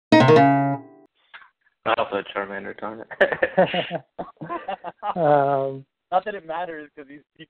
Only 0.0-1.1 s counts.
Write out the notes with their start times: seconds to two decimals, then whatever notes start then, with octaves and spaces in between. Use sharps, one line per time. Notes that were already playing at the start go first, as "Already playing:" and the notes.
0.12 D#4
0.20 C3
0.28 D#3
0.36 C#3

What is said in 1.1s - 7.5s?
I also had Charmander, darn it. um, Not that it matters because he's